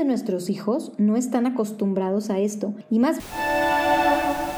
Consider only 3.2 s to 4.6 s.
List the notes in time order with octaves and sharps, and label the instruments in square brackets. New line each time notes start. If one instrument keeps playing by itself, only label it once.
[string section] D4 E4 F#5 A5